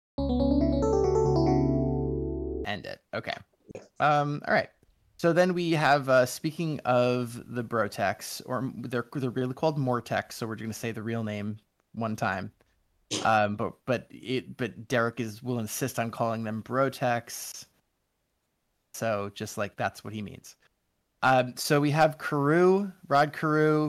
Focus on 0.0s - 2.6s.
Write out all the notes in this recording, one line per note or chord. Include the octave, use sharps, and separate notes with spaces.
C#2 C#4
B3
C#2 C#4
D4
C#3 E4
C#4
C#2 A4
G4
C#3 F#4
A4
C#2 F#4
E4
C#3 F#4